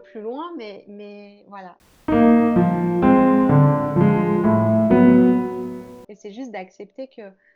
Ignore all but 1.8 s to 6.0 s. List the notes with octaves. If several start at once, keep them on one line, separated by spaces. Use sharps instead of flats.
A#3 D#4
F3
G#3 C4
D3
F3 G#3
A2
F#3 B3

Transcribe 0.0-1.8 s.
plus loin, mais, mais voilà.